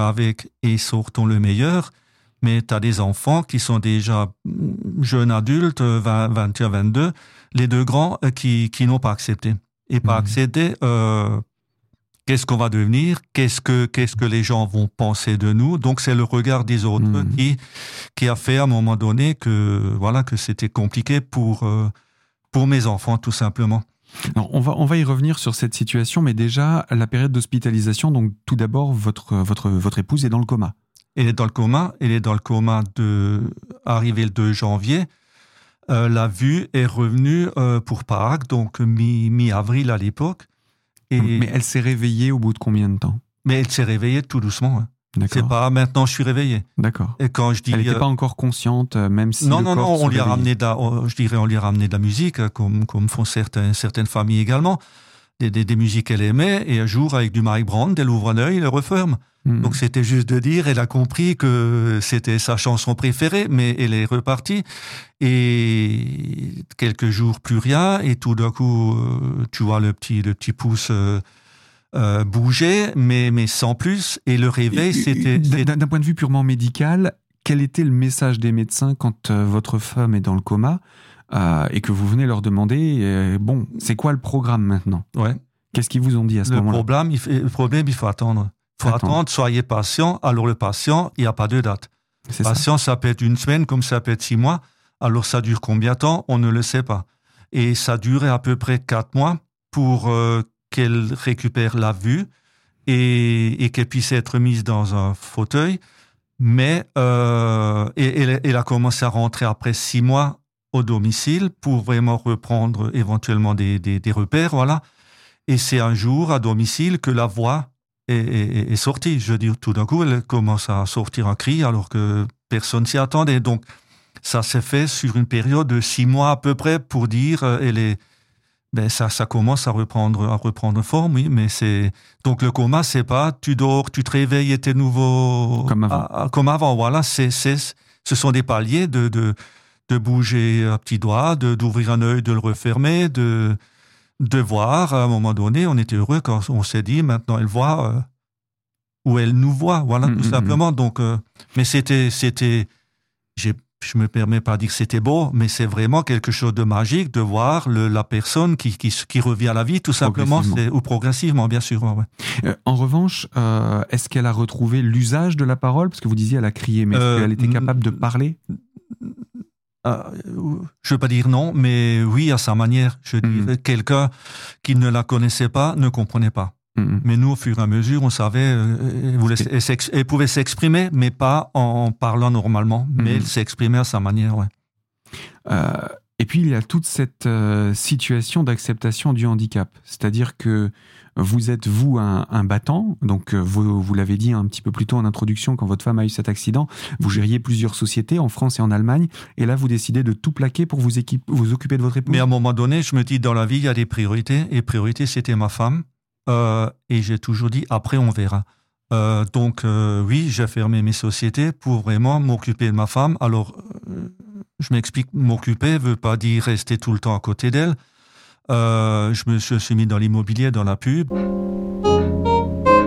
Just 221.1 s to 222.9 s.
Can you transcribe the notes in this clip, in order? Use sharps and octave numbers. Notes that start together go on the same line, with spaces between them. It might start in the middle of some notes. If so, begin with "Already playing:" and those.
Already playing: G3 C#4 F4 C5
F2 C#3 F3 G#3 C#4 G#4
A#4
D#3 G#3 C#4 C5